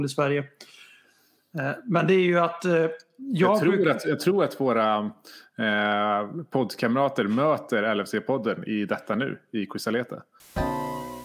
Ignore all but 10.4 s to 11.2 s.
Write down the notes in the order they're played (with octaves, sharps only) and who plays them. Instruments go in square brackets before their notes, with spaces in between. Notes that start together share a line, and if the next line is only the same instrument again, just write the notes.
[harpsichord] B1 [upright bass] D3 C#4 [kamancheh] C5 B5 [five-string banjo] D#5 G5 A5